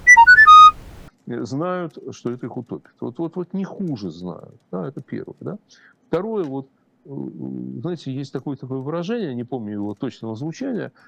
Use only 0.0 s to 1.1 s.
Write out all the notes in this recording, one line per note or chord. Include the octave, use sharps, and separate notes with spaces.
B6
A#5
F#6
A6
D#6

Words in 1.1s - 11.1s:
знают, что это их утопит. Вот, вот, вот не хуже знают. Да, это первое. Да. Второе, вот э, знаете, есть такое, такое выражение, не помню его точного звучания,